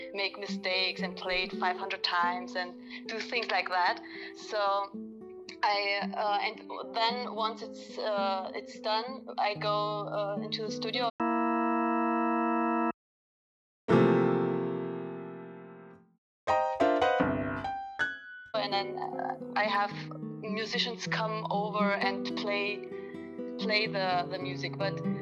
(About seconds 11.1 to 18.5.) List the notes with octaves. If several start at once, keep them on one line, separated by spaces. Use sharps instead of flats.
A#3 E4
C3 E3 F3 A3 A#3
C5 D#5 G5 A#5
D4 F4 A#4 C5 E5 F5
B4 C5 D#5 F5 F#5
G1 C2
G5
F#6 G#6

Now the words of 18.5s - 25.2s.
and then uh, I have musicians come over and play play the, the music, but